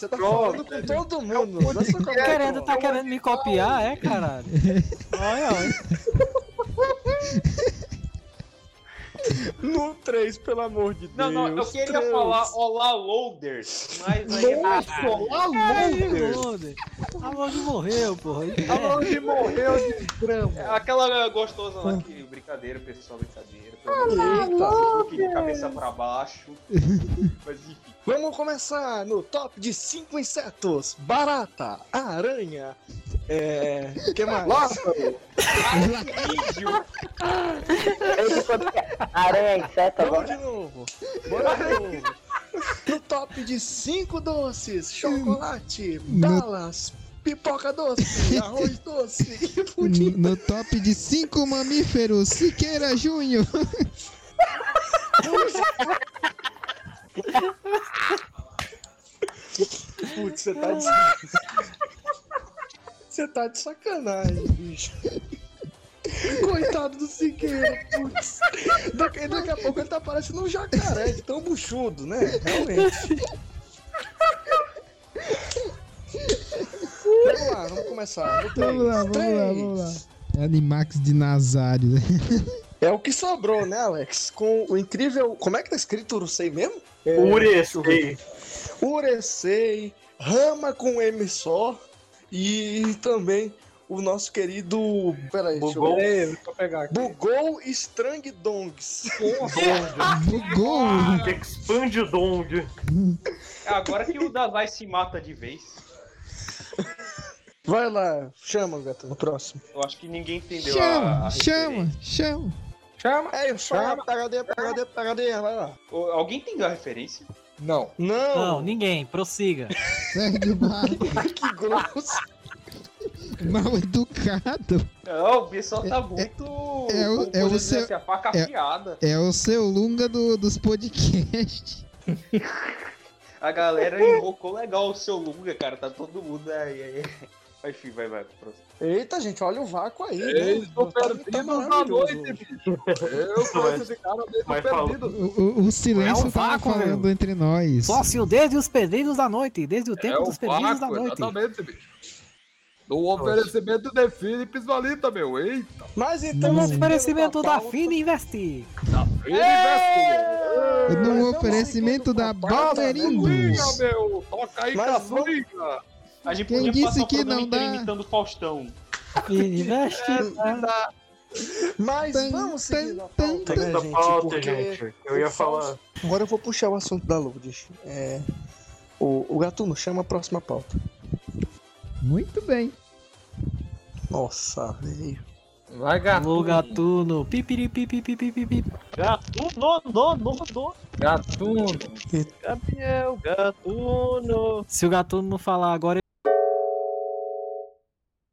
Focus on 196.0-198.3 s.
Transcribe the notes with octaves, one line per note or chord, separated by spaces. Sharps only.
G#4 A4 C#5 E5 F#5